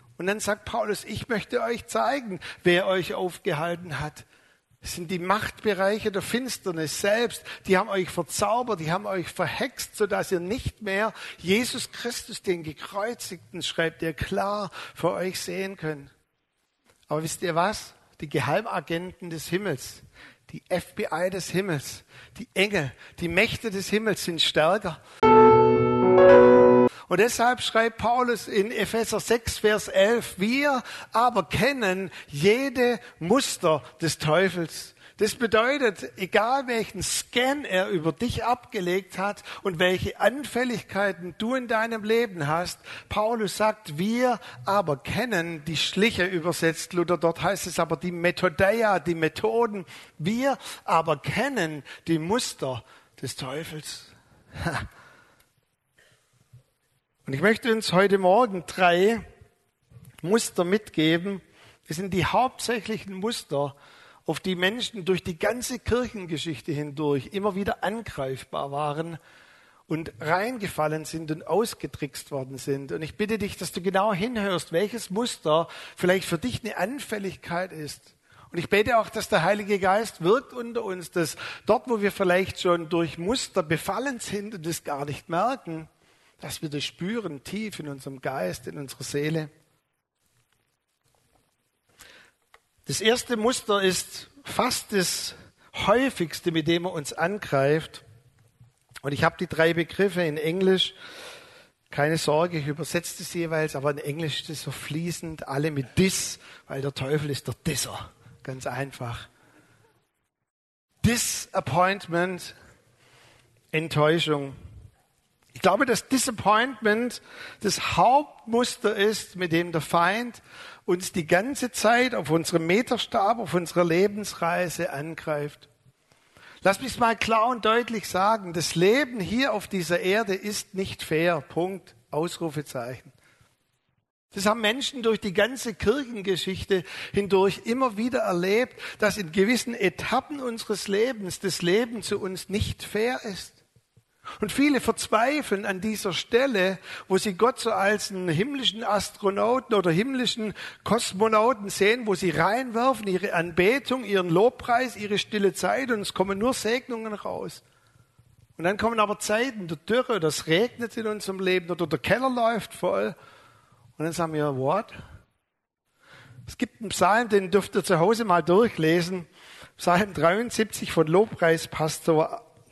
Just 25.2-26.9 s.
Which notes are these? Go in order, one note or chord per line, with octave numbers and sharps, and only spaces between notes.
B2 A4
B2
B2
F#3
C#5
B2 B4
B2